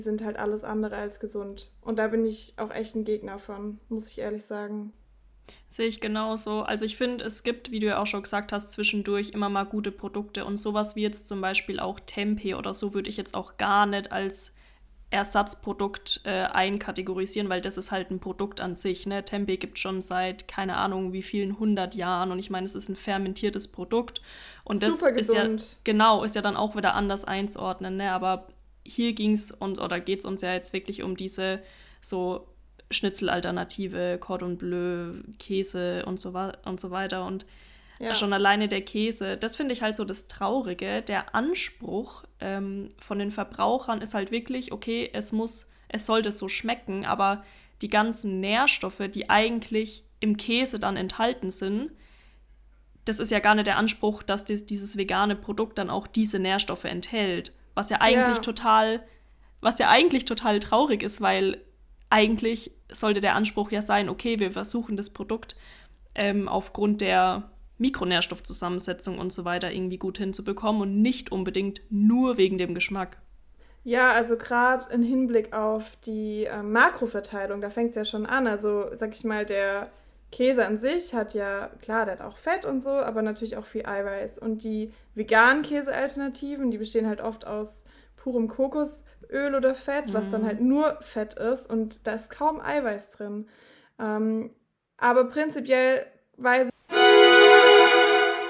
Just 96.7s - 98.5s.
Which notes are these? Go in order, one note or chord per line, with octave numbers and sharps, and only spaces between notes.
F4 G#4 B4 F#5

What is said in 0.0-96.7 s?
sind halt alles andere als gesund. Und da bin ich auch echt ein Gegner von, muss ich ehrlich sagen. Sehe ich genauso. Also ich finde, es gibt, wie du ja auch schon gesagt hast, zwischendurch immer mal gute Produkte und sowas wie jetzt zum Beispiel auch Tempeh oder so würde ich jetzt auch gar nicht als Ersatzprodukt äh, einkategorisieren, weil das ist halt ein Produkt an sich. Ne? Tempeh gibt schon seit keine Ahnung wie vielen hundert Jahren und ich meine, es ist ein fermentiertes Produkt und das Super gesund. ist ja genau ist ja dann auch wieder anders einzuordnen. Ne? Aber hier ging es uns oder geht es uns ja jetzt wirklich um diese so Schnitzelalternative, Cordon Bleu, Käse und so, und so weiter und ja. Schon alleine der Käse. Das finde ich halt so das Traurige. Der Anspruch ähm, von den Verbrauchern ist halt wirklich, okay, es muss, es sollte so schmecken, aber die ganzen Nährstoffe, die eigentlich im Käse dann enthalten sind, das ist ja gar nicht der Anspruch, dass dies, dieses vegane Produkt dann auch diese Nährstoffe enthält. Was ja eigentlich ja. total, was ja eigentlich total traurig ist, weil eigentlich sollte der Anspruch ja sein, okay, wir versuchen das Produkt ähm, aufgrund der Mikronährstoffzusammensetzung und so weiter irgendwie gut hinzubekommen und nicht unbedingt nur wegen dem Geschmack. Ja, also gerade im Hinblick auf die äh, Makroverteilung, da fängt es ja schon an. Also sag ich mal, der Käse an sich hat ja, klar, der hat auch Fett und so, aber natürlich auch viel Eiweiß. Und die veganen Käsealternativen, die bestehen halt oft aus purem Kokosöl oder Fett, mhm. was dann mhm. halt nur Fett ist und da ist kaum Eiweiß drin. Ähm, aber prinzipiell weiß